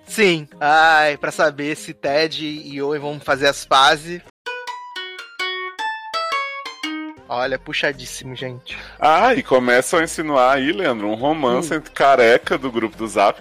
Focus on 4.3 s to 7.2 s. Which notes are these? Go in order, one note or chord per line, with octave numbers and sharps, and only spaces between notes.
B4
B5
F#4
F6
F#4
A5
E5
C#5
C6
D#4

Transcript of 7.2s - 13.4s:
Olha, puxadíssimo, gente. Ah, e começam a insinuar aí, Leandro, um romance entre careca do grupo do Zap,